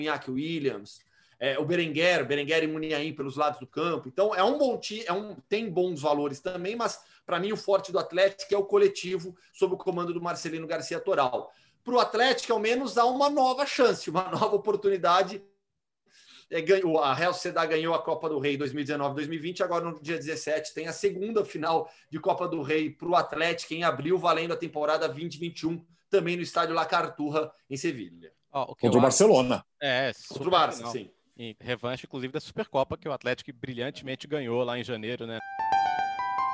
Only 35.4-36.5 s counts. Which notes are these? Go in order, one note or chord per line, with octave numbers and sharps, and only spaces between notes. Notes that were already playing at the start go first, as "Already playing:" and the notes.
Already playing: G5
A5
G5
F#5
G5
B5
C6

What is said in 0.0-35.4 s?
Iñaki Williams, é, o Berenguer, Berenguer e Muniain pelos lados do campo. Então é um bom time, é um, tem bons valores também, mas para mim o forte do Atlético é o coletivo sob o comando do Marcelino Garcia Toral. Para o Atlético, ao menos, dá uma nova chance, uma nova oportunidade. É, ganhou, a Real Sociedad ganhou a Copa do Rei 2019-2020, agora no dia 17 tem a segunda final de Copa do Rei para o Atlético em abril, valendo a temporada 2021, também no estádio La Carturra, em Sevilha. Oh, Contra o Barcelona. É, Contra o Barça, sim em revanche, inclusive, da Supercopa, que o Atlético brilhantemente ganhou lá em janeiro, né?